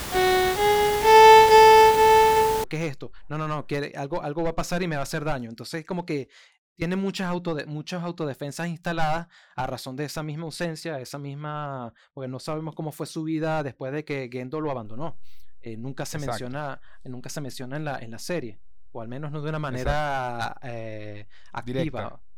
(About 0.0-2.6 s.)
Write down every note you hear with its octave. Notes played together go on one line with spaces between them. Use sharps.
F#4
G#4
A4
A4
A4